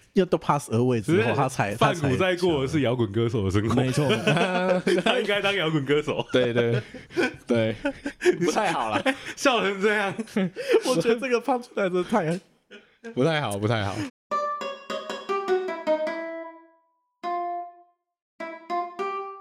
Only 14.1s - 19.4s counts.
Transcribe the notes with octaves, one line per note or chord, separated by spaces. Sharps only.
D5
C#5
C#5 D#5
C#5
G4
F#4
E4
D#4
E4
F4
E4
F4
G4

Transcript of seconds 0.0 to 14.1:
要都 pass away 之后，他才梵谷在过的是摇滚歌手的生活，没错，他应该当摇滚歌手。对对对，不太好了，笑成这样，我觉得这个放出来真的太不太好，不太好，